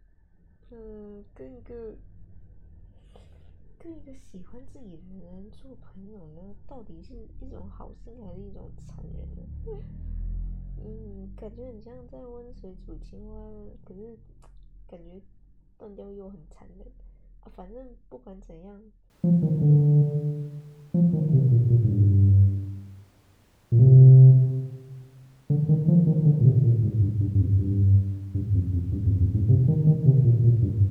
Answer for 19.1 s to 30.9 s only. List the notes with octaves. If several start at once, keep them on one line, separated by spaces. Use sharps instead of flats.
F3
D#3
D3
F3
D#3
C3
A#2
A#2
G#2
G2
A#2
C3
D3
D#3
F3
D#3
D3
A#2
C3
A#2
G#2
G2
G2
G2
F2
G2
G2
F2
F2
G2
F2
F2
G#2
C3
D#3
D#3
C3
A#2
A#2
G2